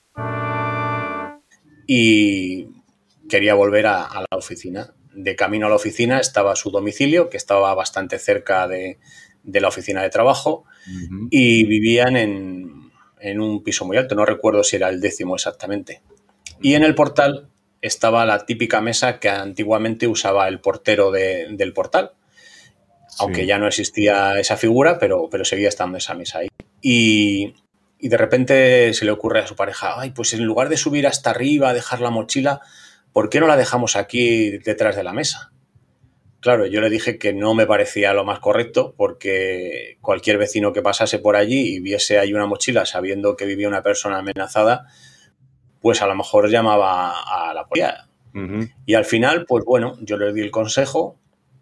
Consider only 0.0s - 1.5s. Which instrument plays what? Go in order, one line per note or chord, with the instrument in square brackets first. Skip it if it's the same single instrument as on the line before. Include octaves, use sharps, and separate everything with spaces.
[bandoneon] F#2 A3 [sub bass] A#2 [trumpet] D4 [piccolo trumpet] D6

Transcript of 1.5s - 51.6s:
y quería volver a la oficina. De camino a la oficina estaba su domicilio, que estaba bastante cerca de, la oficina de trabajo, y vivían en, un piso muy alto, no recuerdo si era el décimo exactamente. Y en el portal estaba la típica mesa que antiguamente usaba el portero del portal, aunque ya no existía esa figura, pero, pero seguía estando esa mesa ahí. Y, y de repente se le ocurre a su pareja, ay, pues en lugar de subir hasta arriba, dejar la mochila, ¿por qué no la dejamos aquí detrás de la mesa? Claro, yo le dije que no me parecía lo más correcto porque cualquier vecino que pasase por allí y viese ahí una mochila sabiendo que vivía una persona amenazada, pues a lo mejor llamaba a la policía. Y al final, pues bueno, yo le di el consejo,